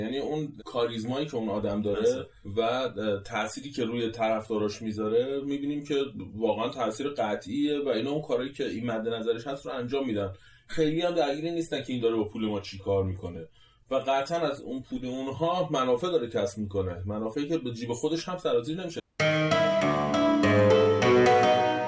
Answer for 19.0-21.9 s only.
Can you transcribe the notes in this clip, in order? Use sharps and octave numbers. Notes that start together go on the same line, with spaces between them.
D#3
E4
D2
E4
G#2
A4
B2
B3
D#4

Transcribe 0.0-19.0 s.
یعنی اون کاریزمایی که اون آدم داره و تأثیری که روی طرفداراش می‌ذاره می‌بینیم که واقعا تاثیر قطعیه و اینا اون کارهایی که این مد نظرش هست رو انجام میدن. خیلی هم درگیری نیستن که این داره با پول ما چی کار می‌کنه. و قطعا از اون پول اونها منافع داره کسب می‌کنه. منافعی که به جیب خودش هم سرازیر نمیشه.